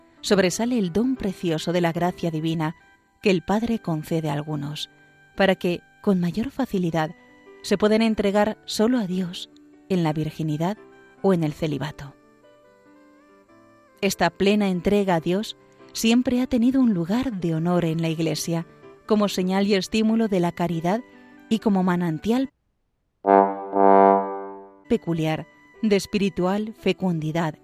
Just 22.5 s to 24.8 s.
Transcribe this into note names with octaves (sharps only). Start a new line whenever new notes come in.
G2
G2